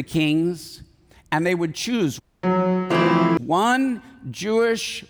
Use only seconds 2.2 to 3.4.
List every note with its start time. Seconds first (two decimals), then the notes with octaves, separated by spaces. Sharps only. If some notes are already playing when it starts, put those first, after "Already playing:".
2.43 F#3
2.90 E3 F3 A3 C4 E4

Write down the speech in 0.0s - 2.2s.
Kings. And they would choose